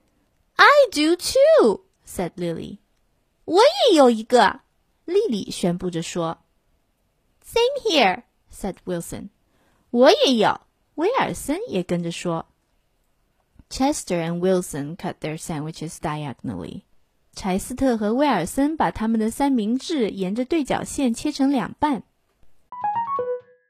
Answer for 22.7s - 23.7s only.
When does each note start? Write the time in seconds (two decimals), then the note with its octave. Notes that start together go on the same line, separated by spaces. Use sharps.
22.72 B5
22.84 G#5
22.96 A#5
23.07 C#6
23.19 B4